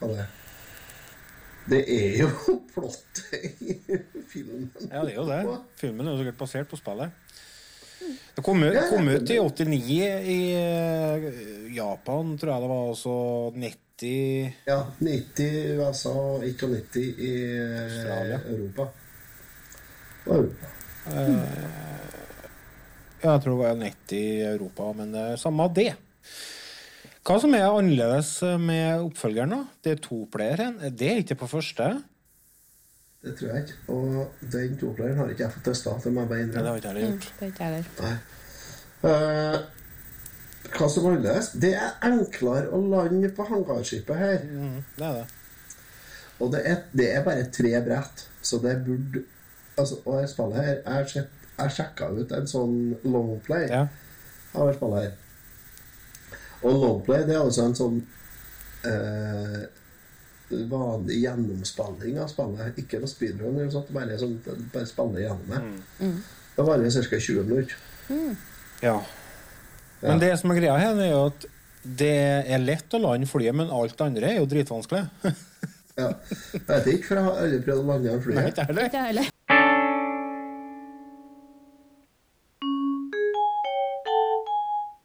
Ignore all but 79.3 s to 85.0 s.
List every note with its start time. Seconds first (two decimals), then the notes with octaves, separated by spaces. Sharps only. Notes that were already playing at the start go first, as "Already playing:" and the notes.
79.50 C#4 D4 A4
82.62 C#4
83.13 G#4
83.34 G#5
83.64 C#5 G5
84.05 A4 F#5 G5 A5
84.47 G#5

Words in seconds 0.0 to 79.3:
hva det er. Det er jo flott i filmen. Ja, det er jo det. Filmen er jo sikkert basert på spillet. Det kom, kom ut i 89 i eh, Japan, tror jeg det var. Også 90 Ja, 90 i USA og 91 i eh, Australia. Europa. Europa. Mm. Ja, jeg tror det var 90 i Europa, men det er samme av det. Hva som er annerledes med oppfølgeren, da? Det er toplayer. Det er ikke på første. Det tror jeg ikke. Og den toplayeren har ikke jeg fått testa. Det må jeg bare innrømme. det har ikke jeg gjort. Nei. er jeg. Eh, hva som er annerledes? Det er enklere å lande på hangarskipet her. det er det. Og det er, det er bare tre brett, så det burde altså, Og jeg spiller her Jeg, jeg sjekka ut en sånn longplay av har spillet her. Og longplay det er altså en sånn eh, vanlig gjennomspilling av spillet. Ikke noe speedrun, eller sånt, bare, sånn, bare spille gjennom det. Det varer ca. 20 minutter. Ja. Men det som er greia her, er jo at det er lett å lande flyet, men alt det andre er jo dritvanskelig. Ja. Jeg vet ikke, for jeg har aldri prøvd å lande flyet. Nei, ikke heller. Ikke jeg heller.